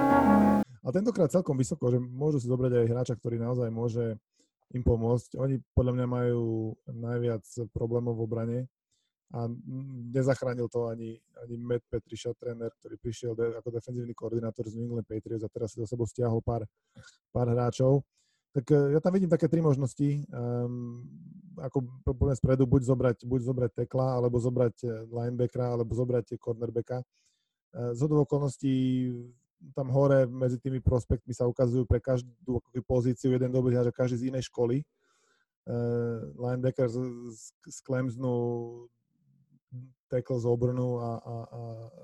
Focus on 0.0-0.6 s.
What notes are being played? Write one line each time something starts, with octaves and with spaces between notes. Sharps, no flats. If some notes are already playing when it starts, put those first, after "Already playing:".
Already playing: C3 D#3 C#4
E2
G#3
F3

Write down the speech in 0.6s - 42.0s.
ale tentokrát celkom vysoko, že môžu si zobrať aj hráča, ktorý naozaj môže im pomôcť. Oni podľa mňa majú najviac problémov v obrane, a nezachránil to ani, ani Matt Patricia, tréner, ktorý prišiel de, ako defenzívny koordinátor z New England Patriots a teraz si do sebou stiahol pár, pár hráčov. Tak e, ja tam vidím také tri možnosti. Um, ako poviem spredu, buď zobrať, buď zobrať tekla, alebo zobrať e, linebackera, alebo zobrať cornerbacka. Uh, z okolností tam hore medzi tými prospektmi sa ukazujú pre každú pozíciu jeden dobrý hráč každý z inej školy. Uh, linebacker z, z, z Clemsonu tackle z obrnu a, a, a